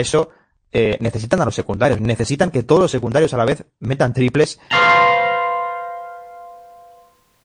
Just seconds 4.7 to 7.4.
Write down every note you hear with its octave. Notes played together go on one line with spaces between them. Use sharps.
B4 C5 D#5 F5 A5 A#5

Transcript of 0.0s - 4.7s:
eso eh, necesitan a los secundarios, necesitan que todos los secundarios a la vez metan triples,